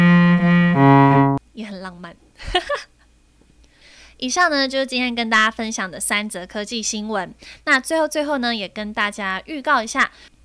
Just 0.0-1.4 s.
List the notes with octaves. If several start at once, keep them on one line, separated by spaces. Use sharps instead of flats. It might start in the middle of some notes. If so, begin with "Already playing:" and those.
Already playing: F3
F3
C#3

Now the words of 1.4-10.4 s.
也很浪漫。以上呢就是今天跟大家分享的三则科技新闻。那最后最后呢，也跟大家预告一下，